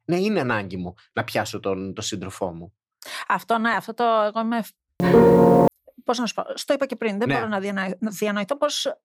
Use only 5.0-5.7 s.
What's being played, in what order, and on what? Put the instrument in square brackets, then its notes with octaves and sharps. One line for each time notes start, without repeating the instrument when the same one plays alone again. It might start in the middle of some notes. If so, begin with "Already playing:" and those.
Already playing: [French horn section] D2 C#3 F3
[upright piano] A#3